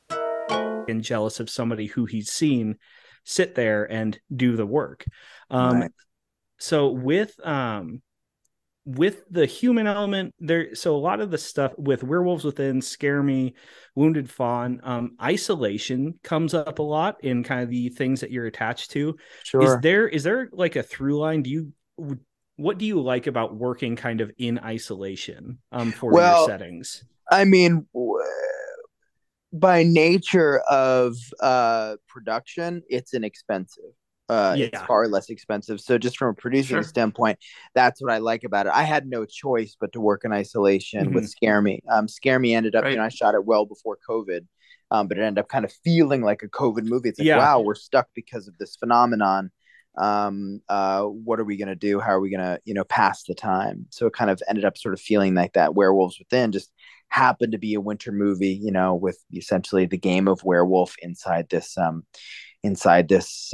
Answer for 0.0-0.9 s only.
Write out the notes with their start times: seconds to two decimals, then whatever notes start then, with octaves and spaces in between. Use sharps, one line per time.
0.10 E4 A#4 D#5 E5 F#5
0.49 A3 F4 F#4 B4 C5 G#5 C#6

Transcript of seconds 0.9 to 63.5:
and jealous of somebody who he's seen sit there and do the work. Um, right. So with um, with the human element there so a lot of the stuff with werewolves within scare me wounded fawn um isolation comes up a lot in kind of the things that you're attached to. Sure. is there is there like a through line? Do you what do you like about working kind of in isolation um for well, your settings? I mean by nature of uh production it's inexpensive uh yeah. it's far less expensive so just from a producing sure. standpoint that's what i like about it i had no choice but to work in isolation mm-hmm. with scare me um scare me ended up right. you know i shot it well before covid um, but it ended up kind of feeling like a COVID movie. It's like, yeah. wow, we're stuck because of this phenomenon. Um, uh, what are we going to do? How are we going to, you know, pass the time? So it kind of ended up sort of feeling like that. Werewolves Within just happened to be a winter movie, you know, with essentially the game of werewolf inside this, um, inside this,